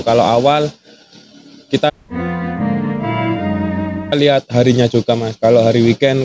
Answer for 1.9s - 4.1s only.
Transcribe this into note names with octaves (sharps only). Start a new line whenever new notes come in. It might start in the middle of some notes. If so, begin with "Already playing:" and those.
F2 B3 C4 F4
G#2 D3 A#3
A#2 D3 F#3 E4 F5
F#2 G#3 D#4